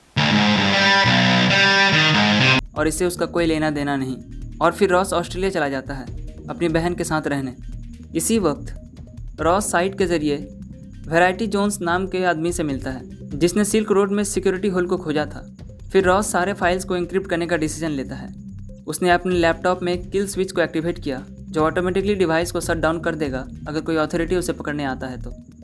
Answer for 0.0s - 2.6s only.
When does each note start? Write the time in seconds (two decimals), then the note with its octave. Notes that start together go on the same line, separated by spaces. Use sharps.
0.17 D2
0.32 G#2
0.57 G2
0.73 G3
1.05 B1
1.50 G3
1.93 D#3
2.14 G#2
2.39 C3